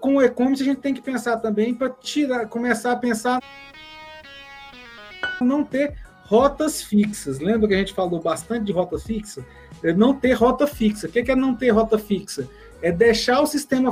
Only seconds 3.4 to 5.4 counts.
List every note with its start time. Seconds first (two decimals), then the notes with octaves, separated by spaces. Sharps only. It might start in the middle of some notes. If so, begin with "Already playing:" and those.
Already playing: C#4
3.74 D#4
4.24 C#4
4.73 B3
4.86 A#3
4.98 G#3
5.11 F#4
5.23 F#6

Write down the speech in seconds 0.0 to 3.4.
com o e-commerce, a gente tem que pensar também para tirar, começar a pensar